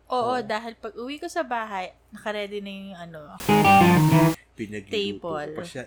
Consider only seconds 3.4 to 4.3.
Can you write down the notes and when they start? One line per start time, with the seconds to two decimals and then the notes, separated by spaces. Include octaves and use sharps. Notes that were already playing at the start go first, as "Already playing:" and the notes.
3.49 D#3 G#3 G#4
3.65 G2 G3 G4
3.80 G2 F3 F4
3.96 D#3
4.12 D#3 E3 E4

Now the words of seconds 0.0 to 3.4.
Oo, dahil pag uwi ko sa bahay, nakaredy na yung ano.